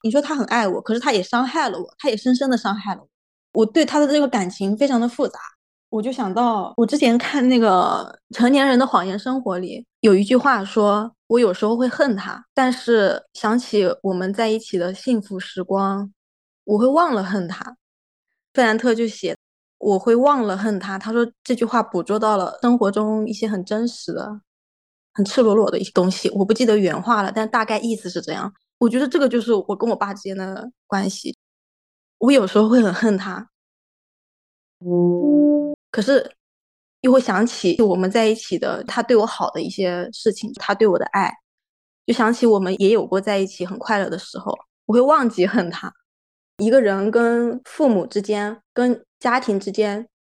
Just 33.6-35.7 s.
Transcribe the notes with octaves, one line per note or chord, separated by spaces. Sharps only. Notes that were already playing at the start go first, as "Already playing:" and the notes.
F3
D4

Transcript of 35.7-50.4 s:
可是又会想起我们在一起的他对我好的一些事情，他对我的爱。就想起我们也有过在一起很快乐的时候，我会忘记恨他。一个人跟父母之间、跟家庭之间